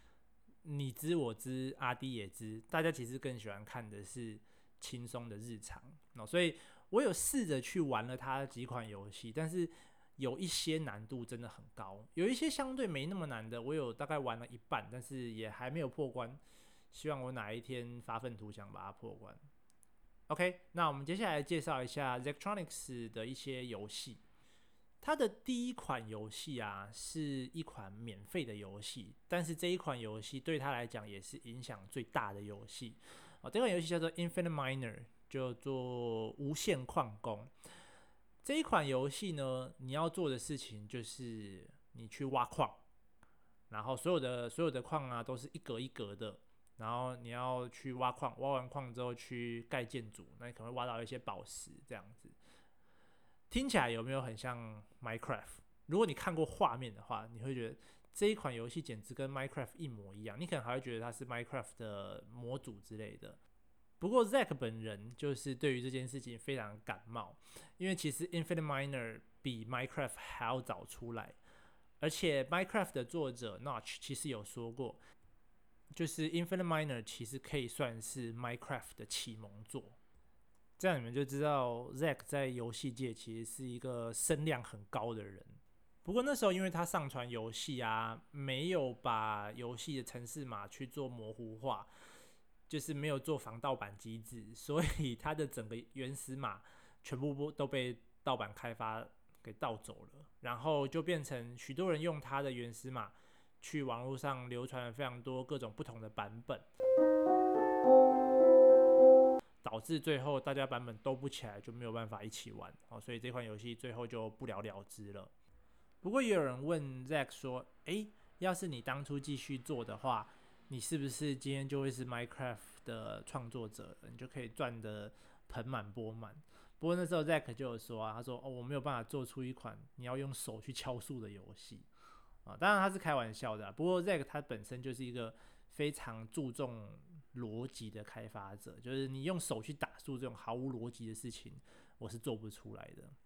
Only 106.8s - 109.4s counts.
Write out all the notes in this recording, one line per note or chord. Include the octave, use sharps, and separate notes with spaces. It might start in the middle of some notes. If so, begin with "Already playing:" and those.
Already playing: C5
D#4
F#4
A4
C4
C5
E4
C5
C4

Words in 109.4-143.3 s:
导致最后大家版本都不起来，就没有办法一起玩哦，所以这款游戏最后就不了了之了。不过也有人问 Zack 说：“诶，要是你当初继续做的话，你是不是今天就会是 Minecraft 的创作者，你就可以赚得 盆满钵满？” 不过那时候 Zach 就有说啊，他说：“哦，我没有办法做出一款你要用手去敲树的游戏 啊。”当然他是开玩笑的，不过 Zach 他本身就是一个。非常注重逻辑的开发者，就是你用手去打树这种毫无逻辑的事情，我是做不出来的。